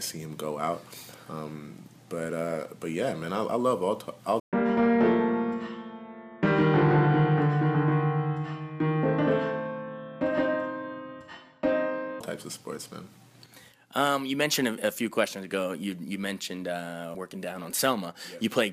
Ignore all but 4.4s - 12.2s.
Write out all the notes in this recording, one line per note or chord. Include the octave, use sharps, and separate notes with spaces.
G3 A#3
G3 A#3
F3 A3
D#3 G3
D#3
D3 F3
D3 F3
D#3
D3
D#3
D3
D#3
D#3
A3 C4
D4
A3 C4
C4 D#4
C4 D#4
C4 D#4